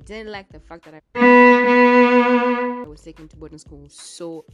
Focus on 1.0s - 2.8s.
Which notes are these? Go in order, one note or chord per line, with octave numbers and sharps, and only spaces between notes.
B3
B3